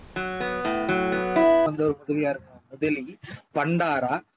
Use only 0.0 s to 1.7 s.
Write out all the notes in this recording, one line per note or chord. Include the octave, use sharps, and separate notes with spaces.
F#3
B3
A2
F#3
B3
E4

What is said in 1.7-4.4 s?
வந்த ஒரு முதலியா இருக்கும் முதலி பண்டாரா